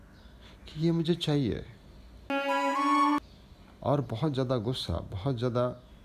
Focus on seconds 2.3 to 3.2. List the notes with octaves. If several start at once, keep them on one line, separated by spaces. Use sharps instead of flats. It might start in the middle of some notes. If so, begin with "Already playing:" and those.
Already playing: C#4
B5
D4 C#6